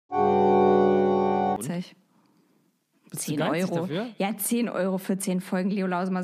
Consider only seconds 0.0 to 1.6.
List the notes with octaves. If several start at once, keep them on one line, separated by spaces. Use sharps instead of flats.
G2 C#3 D4 F#4 F#5 G5